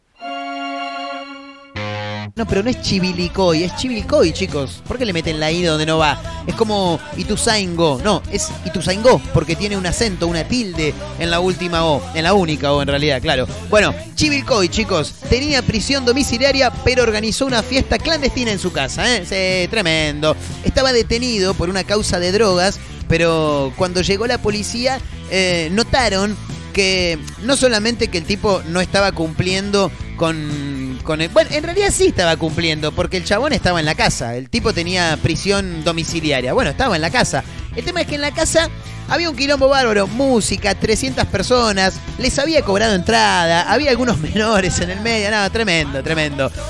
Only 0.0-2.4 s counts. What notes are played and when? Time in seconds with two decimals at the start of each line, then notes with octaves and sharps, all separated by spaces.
0.22 C#4 F5 C#6 F6
1.76 G#2 C5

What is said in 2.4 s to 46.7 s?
No, pero no es Chivilcoy, es Chivilcoy, chicos. ¿Por qué le meten la I donde no va? Es como Ituzaingo. No, es Ituzaingó, porque tiene un acento, una tilde en la última O, en la única O en realidad, claro. Bueno, Chivilcoy, chicos, tenía prisión domiciliaria, pero organizó una fiesta clandestina en su casa, ¿eh? Sí, tremendo. Estaba detenido por una causa de drogas, pero cuando llegó la policía, eh, notaron que no solamente que el tipo no estaba cumpliendo con, con el... Bueno, en realidad sí estaba cumpliendo, porque el chabón estaba en la casa, el tipo tenía prisión domiciliaria, bueno, estaba en la casa. El tema es que en la casa había un quilombo bárbaro, música, 300 personas, les había cobrado entrada, había algunos menores en el medio, nada, tremendo, tremendo.